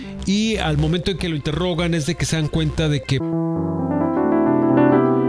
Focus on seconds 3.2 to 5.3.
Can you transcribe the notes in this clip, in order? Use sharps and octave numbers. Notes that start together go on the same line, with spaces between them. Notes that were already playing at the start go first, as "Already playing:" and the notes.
Already playing: E3 E4
E3
F#2
C4
D4
C4 E4
D4 F#4
A3
E4
C3 D4
E4
C3
D4 F#4
B3 E4 G4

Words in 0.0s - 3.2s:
y al momento en que lo interrogan es de que se dan cuenta de que